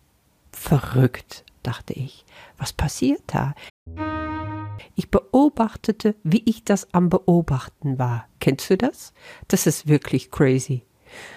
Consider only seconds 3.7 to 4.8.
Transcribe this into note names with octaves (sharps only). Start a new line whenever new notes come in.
E2
G2 D#4
E2
G2
G#2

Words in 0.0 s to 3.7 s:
Verrückt, dachte ich. Was passiert da?